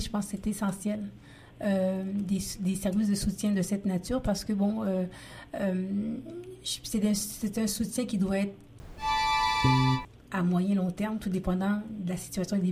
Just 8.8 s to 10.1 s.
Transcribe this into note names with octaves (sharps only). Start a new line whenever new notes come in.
A5 B5 D6
C3